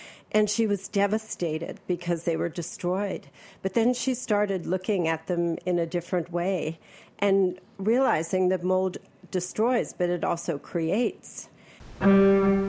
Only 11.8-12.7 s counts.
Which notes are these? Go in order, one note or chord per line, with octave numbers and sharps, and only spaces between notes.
G3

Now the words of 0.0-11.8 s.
And she was devastated because they were destroyed. But then she started looking at them in a different way and realizing that mold destroys, but it also creates.